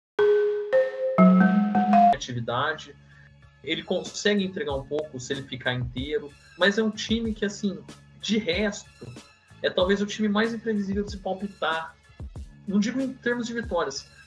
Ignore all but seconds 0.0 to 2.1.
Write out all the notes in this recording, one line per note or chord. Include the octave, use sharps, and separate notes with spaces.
G#4
C5
F#3
G#3
G#3
F5